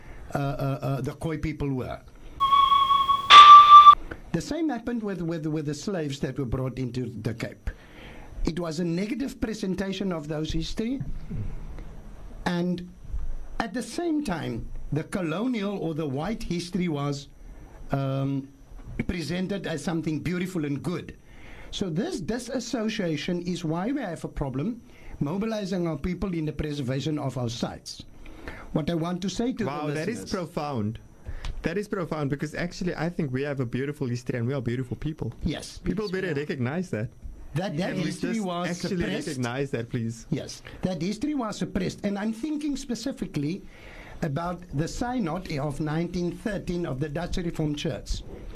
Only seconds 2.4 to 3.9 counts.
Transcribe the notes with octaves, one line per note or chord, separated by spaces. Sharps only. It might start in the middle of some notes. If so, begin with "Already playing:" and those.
Already playing: C#6
D6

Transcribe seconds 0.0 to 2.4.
uh, uh, uh, the Khoi people were.